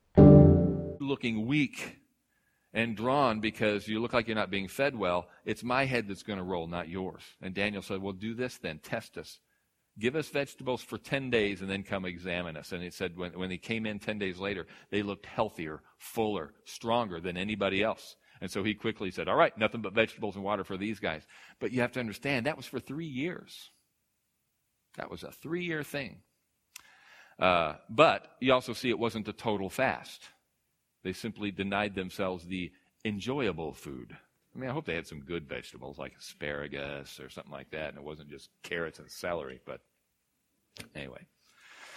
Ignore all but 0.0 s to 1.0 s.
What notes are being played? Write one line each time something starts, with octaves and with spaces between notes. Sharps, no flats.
F2 D3 G3